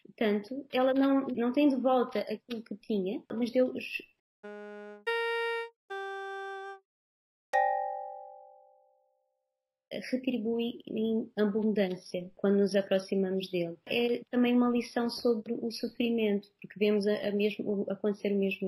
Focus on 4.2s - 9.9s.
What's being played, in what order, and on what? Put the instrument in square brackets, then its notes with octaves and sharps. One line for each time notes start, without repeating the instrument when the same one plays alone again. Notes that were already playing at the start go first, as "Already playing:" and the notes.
[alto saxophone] G#3
A#4
G4
[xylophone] C5 D5 G5 G#5 A#6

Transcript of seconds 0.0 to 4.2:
tanto, ela não, não tem de volta aquilo que tinha, mas Deus